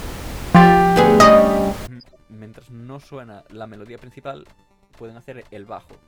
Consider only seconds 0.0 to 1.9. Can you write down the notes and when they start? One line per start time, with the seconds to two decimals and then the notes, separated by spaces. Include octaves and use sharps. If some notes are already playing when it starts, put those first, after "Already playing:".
0.55 F3 G4 A6
0.96 D2 B3 G#4
1.20 G3 C#4 D#5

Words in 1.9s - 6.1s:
mientras no suena la melodía principal, pueden hacer el bajo.